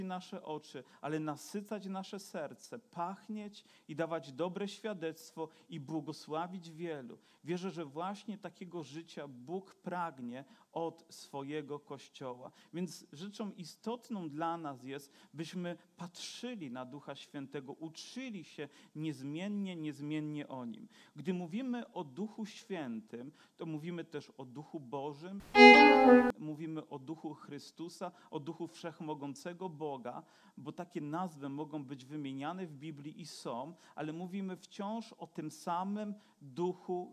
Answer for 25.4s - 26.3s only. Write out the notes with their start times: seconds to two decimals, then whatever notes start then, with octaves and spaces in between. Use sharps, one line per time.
25.56 B3 G#4
25.73 D4
25.89 C4
26.05 B3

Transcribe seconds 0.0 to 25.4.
nasze oczy, ale nasycać nasze serce, pachnieć i dawać dobre świadectwo i błogosławić wielu. Wierzę, że właśnie takiego życia Bóg pragnie od swojego Kościoła. Więc rzeczą istotną dla nas jest, byśmy patrzyli na Ducha Świętego, uczyli się niezmiennie, niezmiennie o Nim. Gdy mówimy o Duchu Świętym, to mówimy też o Duchu Bożym,